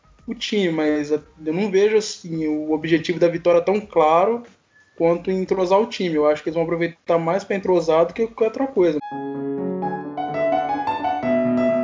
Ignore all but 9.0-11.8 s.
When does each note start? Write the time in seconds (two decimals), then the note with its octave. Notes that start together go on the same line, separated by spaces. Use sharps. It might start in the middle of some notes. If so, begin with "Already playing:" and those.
Already playing: G#5
9.11 C#3
9.34 C#3
9.58 F#3
9.82 D3 G#5
10.05 D4
10.17 F#5
10.28 D3
10.34 E5
10.52 D4 F#5
10.69 G#5
10.75 D4
10.87 A5
10.99 D4
11.04 F#5
11.23 B2 E5
11.45 B2
11.57 E5
11.69 B2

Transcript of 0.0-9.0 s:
o time, mas eu não vejo assim o objetivo da vitória tão claro quanto entrosar o time. Eu acho que eles vão aproveitar mais para entrosar do que qualquer outra coisa.